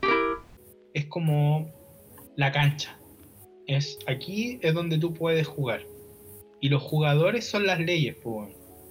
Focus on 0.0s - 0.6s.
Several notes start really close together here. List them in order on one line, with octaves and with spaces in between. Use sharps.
G4 G#4 A#4 E4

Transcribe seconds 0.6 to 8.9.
es como la cancha. Es aquí es donde tú puedes jugar. Y los jugadores son las leyes, pues.